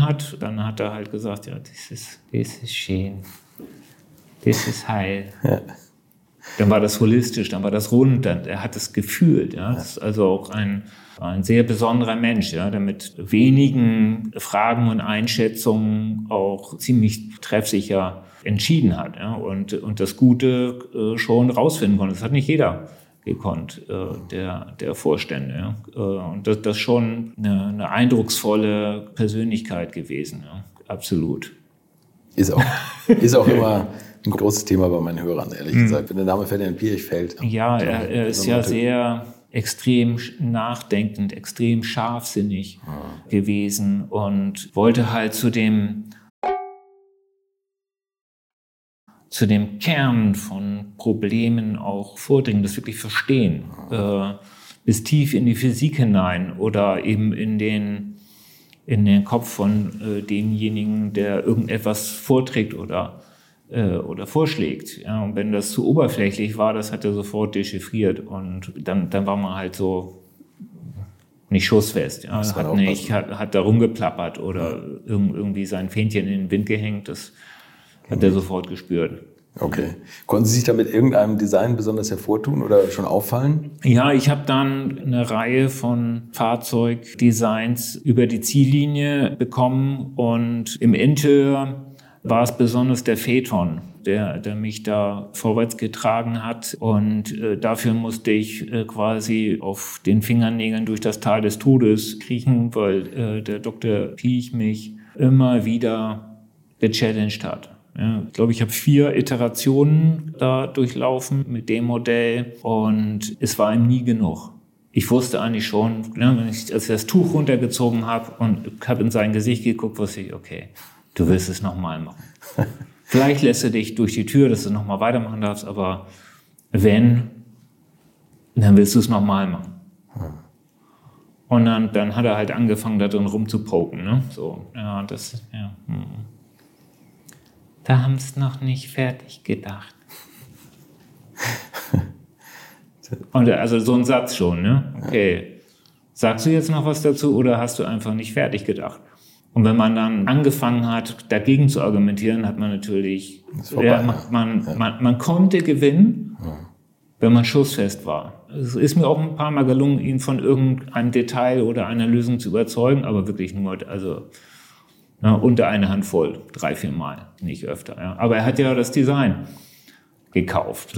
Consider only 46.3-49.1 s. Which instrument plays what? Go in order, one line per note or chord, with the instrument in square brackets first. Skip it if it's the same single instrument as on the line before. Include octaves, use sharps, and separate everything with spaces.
[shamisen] G4 F#5 G#5